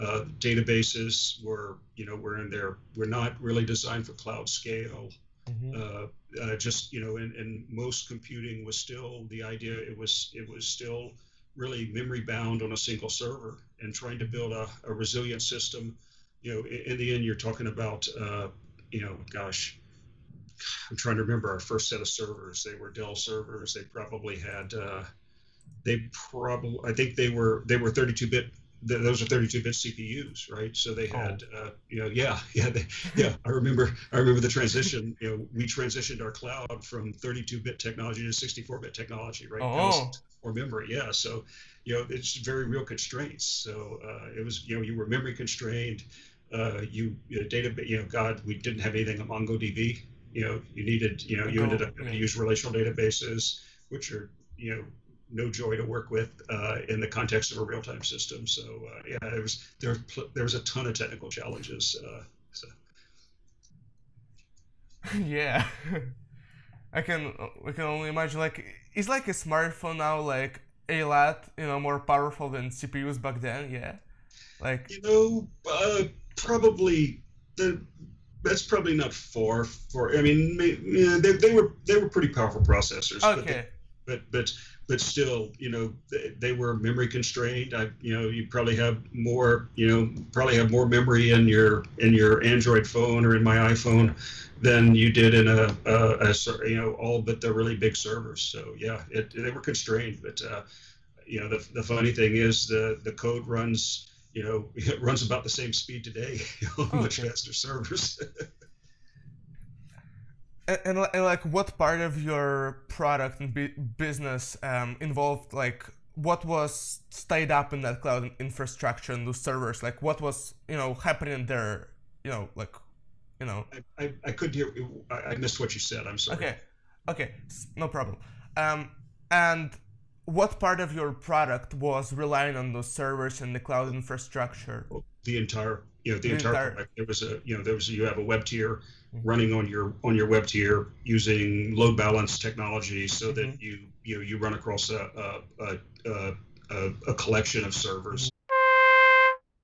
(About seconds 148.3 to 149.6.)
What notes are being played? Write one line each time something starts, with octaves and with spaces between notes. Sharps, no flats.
C5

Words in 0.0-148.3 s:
Uh, databases were, you know, were in there. Were not really designed for cloud scale. Mm-hmm. Uh, uh, just you know, and, and most computing was still the idea. It was it was still really memory bound on a single server and trying to build a, a resilient system. You know, in, in, the end, you're talking about, uh, you know, gosh, I'm trying to remember our first set of servers. They were Dell servers. They probably had, uh, they probably, I think they were they were 32-bit those are 32-bit CPUs, right? So they oh. had, oh. uh, you know, yeah, yeah, they, yeah. I remember, I remember the transition. You know, we transitioned our cloud from 32-bit technology to 64-bit technology, right? Oh. Or memory, yeah. So, you know, it's very real constraints. So uh, it was, you know, you were memory constrained. Uh, you, you know, data, you know, God, we didn't have anything on MongoDB. You know, you needed, you know, you ended up yeah. to use relational databases, which are, you know, no joy to work with uh, in the context of a real-time system. So uh, yeah, there was there there was a ton of technical challenges. Uh, so yeah, I can we can only imagine like it's like a smartphone now like a lot you know more powerful than CPUs back then. Yeah, like you know uh, probably the that's probably not far for. I mean, they, they were they were pretty powerful processors. Okay. But, they, but but but still, you know, they, they, were memory constrained. I, you know, you probably have more, you know, probably have more memory in your in your Android phone or in my iPhone than you did in a, a, a you know, all but the really big servers. So yeah, it, they were constrained. But uh, you know, the the funny thing is the the code runs. You know, it runs about the same speed today on oh, much okay. faster servers. And, and, and, like, what part of your product and business um, involved like what was stayed up in that cloud infrastructure and those servers? Like, what was you know happening there? You know, like, you know. I, I, I couldn't hear. I, I missed what you said. I'm sorry. Okay, okay, no problem. Um, and what part of your product was relying on those servers and the cloud infrastructure? The entire, you know, the, the entire, entire there was a, you know, there was a, you have a web tier mm-hmm. running on your on your web tier using load balance technology, so mm-hmm. that you you know you run across a a, a, a, a collection of servers.